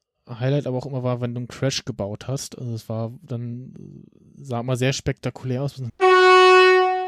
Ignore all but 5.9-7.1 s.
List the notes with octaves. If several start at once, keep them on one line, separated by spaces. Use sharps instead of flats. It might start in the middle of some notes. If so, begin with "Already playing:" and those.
F#4